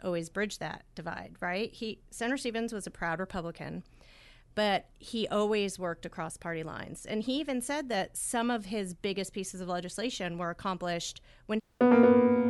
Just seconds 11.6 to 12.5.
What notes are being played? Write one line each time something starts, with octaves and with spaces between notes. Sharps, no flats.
B3
A#3
B3